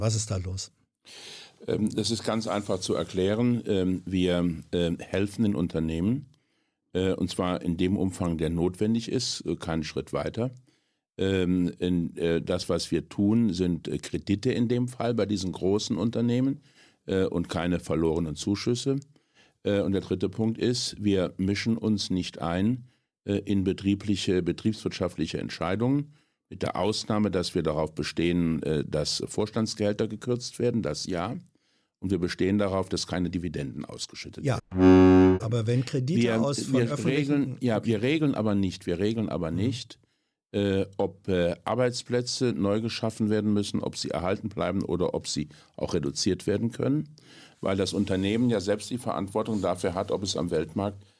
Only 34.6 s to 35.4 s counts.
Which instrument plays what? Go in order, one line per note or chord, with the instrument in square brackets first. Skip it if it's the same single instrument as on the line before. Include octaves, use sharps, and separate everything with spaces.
[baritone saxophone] F#2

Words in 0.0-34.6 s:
Was ist da los? Ähm, das ist ganz einfach zu erklären. Ähm, wir ähm, helfen den Unternehmen und zwar in dem Umfang, der notwendig ist, äh, keinen Schritt weiter. Ähm, äh, das, was wir tun, sind äh, Kredite in dem Fall bei diesen großen Unternehmen äh, und keine verlorenen Zuschüsse. Äh, und der dritte Punkt ist, wir mischen uns nicht ein in betriebliche, betriebswirtschaftliche Entscheidungen, mit der Ausnahme, dass wir darauf bestehen, dass Vorstandsgehälter gekürzt werden, das ja. Und wir bestehen darauf, dass keine Dividenden ausgeschüttet ja, werden.